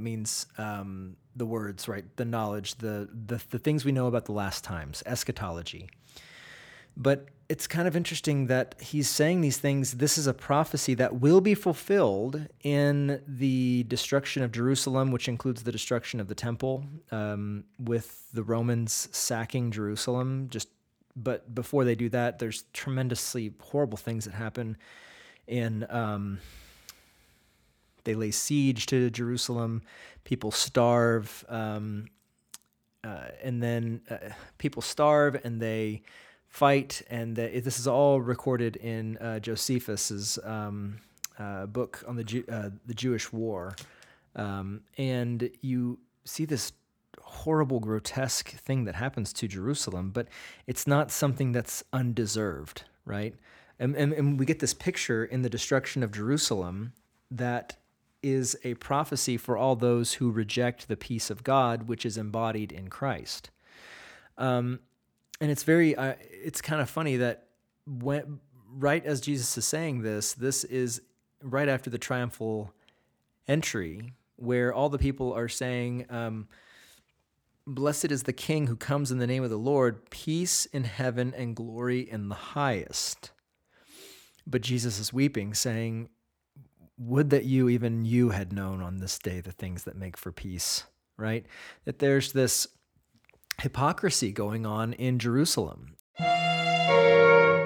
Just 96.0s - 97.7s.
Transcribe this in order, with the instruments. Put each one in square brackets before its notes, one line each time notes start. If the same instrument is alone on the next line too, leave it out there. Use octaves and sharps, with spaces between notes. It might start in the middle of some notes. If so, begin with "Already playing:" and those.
[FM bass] E3 [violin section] F5
[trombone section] C2 A#4 [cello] C#5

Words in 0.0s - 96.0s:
means um, the words, right? The knowledge, the, the the things we know about the last times, eschatology. But it's kind of interesting that he's saying these things. This is a prophecy that will be fulfilled in the destruction of Jerusalem, which includes the destruction of the temple, um, with the Romans sacking Jerusalem. Just, but before they do that, there's tremendously horrible things that happen in um, they lay siege to Jerusalem. People starve, um, uh, and then uh, people starve and they fight. And this is all recorded in uh, Josephus's um, uh, book on the Jew, uh, the Jewish War. Um, and you see this horrible, grotesque thing that happens to Jerusalem, but it's not something that's undeserved, right? And, and, and we get this picture in the destruction of Jerusalem that is a prophecy for all those who reject the peace of God, which is embodied in Christ. Um, and it's very, uh, it's kind of funny that when right as Jesus is saying this, this is right after the triumphal entry, where all the people are saying, um, Blessed is the King who comes in the name of the Lord, peace in heaven and glory in the highest. But Jesus is weeping, saying, would that you, even you, had known on this day the things that make for peace, right? That there's this hypocrisy going on in Jerusalem.